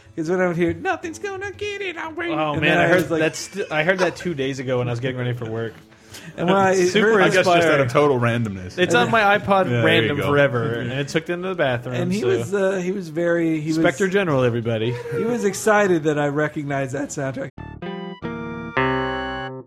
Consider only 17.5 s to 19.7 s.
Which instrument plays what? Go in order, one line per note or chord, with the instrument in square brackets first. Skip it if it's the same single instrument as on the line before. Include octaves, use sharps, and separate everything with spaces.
[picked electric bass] D1 [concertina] A5
[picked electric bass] F3 G3 [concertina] B5
[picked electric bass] D1 E3 A#3 [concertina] A#4 D6
[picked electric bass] C2 [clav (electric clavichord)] C3 [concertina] C4 C#5 F#6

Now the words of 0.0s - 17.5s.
Because when I would hear "Nothing's gonna get it," I'm waiting. Oh And man, then I heard like, that's. I heard that two days ago when I was getting ready for work. And when I Super heard- I guess just out of total randomness. It's on my iPod Yeah, there random go. forever, and it took them to the bathroom. and he so- was uh, he was very he Inspector was General, everybody. he was excited that I recognized that soundtrack.